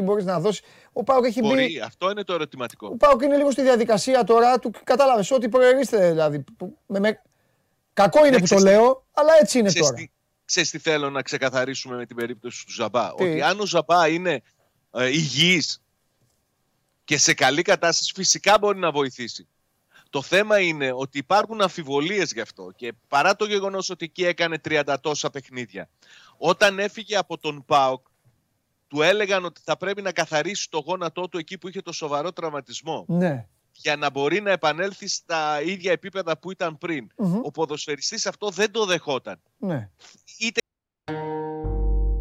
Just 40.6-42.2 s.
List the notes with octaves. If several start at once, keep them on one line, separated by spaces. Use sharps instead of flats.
D#3
G1